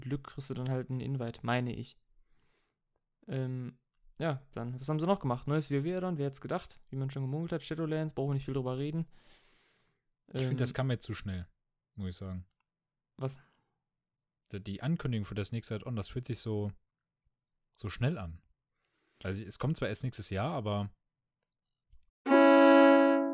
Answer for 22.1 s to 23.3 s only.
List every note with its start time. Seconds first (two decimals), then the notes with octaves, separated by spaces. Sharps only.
22.27 C#4 E4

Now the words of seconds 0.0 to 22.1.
Glück kriegst du dann halt einen Invite, meine ich. Ähm, ja, dann, was haben sie noch gemacht? Neues WoW-Addon, wer hätte es gedacht? Wie man schon gemunkelt hat, Shadowlands, brauchen wir nicht viel drüber reden. Ich finde, das Ähm, kam mir zu schnell, muss ich sagen. Was? Die- Die Ankündigung für das nächste Add-on, das fühlt sich so, so schnell an. Also es kommt zwar erst nächstes Jahr, aber